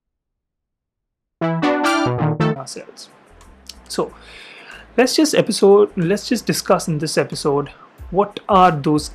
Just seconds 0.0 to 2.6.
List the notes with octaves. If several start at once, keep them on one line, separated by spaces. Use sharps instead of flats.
E3 E4
B3 D4 F#4
D4 E4 D5 G5 D6 F6
B2
A#2 D3 D#3
D#3 F3 A3 A4